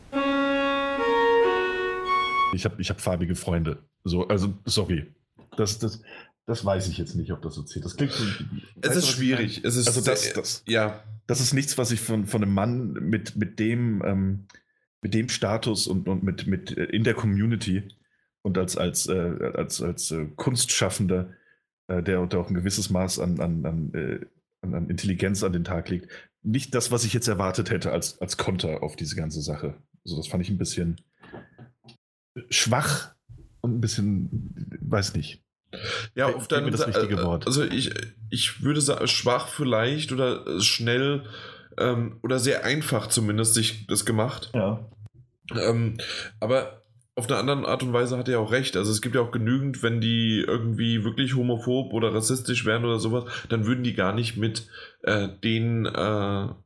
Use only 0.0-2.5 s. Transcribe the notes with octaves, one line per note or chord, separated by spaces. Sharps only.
C#4
A#4
F#4
C#6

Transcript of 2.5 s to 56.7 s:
ich habe ich hab farbige Freunde. So, also, sorry. Das, das, das weiß ich jetzt nicht, ob das so zählt. Das klingt so, Es ist schwierig. Es ist also das, das, ja. das ist nichts, was ich von, von einem Mann mit, mit dem, ähm, mit dem Status und, und mit, mit äh, in der Community und als, als, äh, als, als äh, Kunstschaffender, äh, der, der auch ein gewisses Maß an, an, an äh, an, an Intelligenz an den Tag legt. Nicht das, was ich jetzt erwartet hätte als, als Konter auf diese ganze Sache. Also das fand ich ein bisschen schwach und ein bisschen, weiß nicht. Ja, auf deinem das richtige Wort. Also ich, ich würde sagen, schwach vielleicht oder schnell ähm, oder sehr einfach zumindest sich das gemacht. Ja. Ähm, aber auf eine andere Art und Weise hat er auch recht. Also es gibt ja auch genügend, wenn die irgendwie wirklich homophob oder rassistisch wären oder sowas, dann würden die gar nicht mit äh, denen, äh,